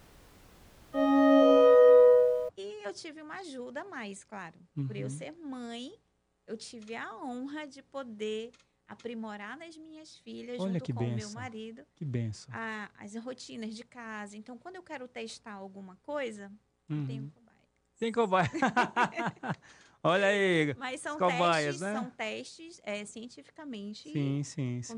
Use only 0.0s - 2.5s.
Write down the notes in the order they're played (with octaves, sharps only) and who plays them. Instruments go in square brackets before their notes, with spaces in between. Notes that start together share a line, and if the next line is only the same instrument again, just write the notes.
[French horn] C#4 [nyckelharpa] D#5
[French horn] B4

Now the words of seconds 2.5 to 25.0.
E eu tive uma ajuda a mais, claro. Por Uhum. eu ser mãe, eu tive a honra de poder aprimorar nas minhas filhas, Olha junto que com o meu marido, Que benção. a- as rotinas de casa. Então, quando eu quero testar alguma coisa, eu Uhum. tenho cobaia. Tem cobaia. Olha aí. Mas são testes, né? são testes é, cientificamente Sim, sim, com sim.